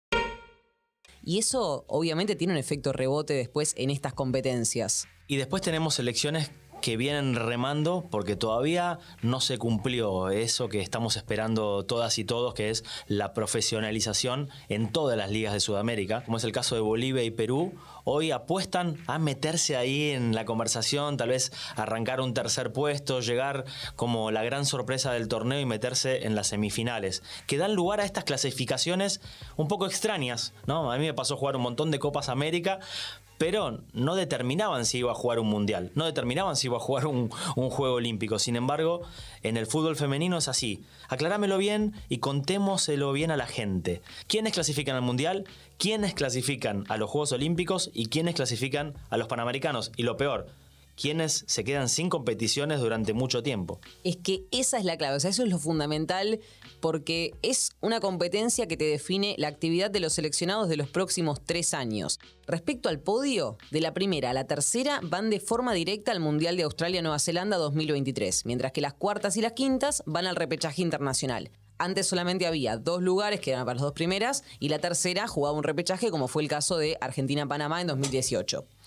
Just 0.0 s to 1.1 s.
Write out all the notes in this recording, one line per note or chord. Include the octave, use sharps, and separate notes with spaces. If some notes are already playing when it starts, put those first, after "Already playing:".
A#4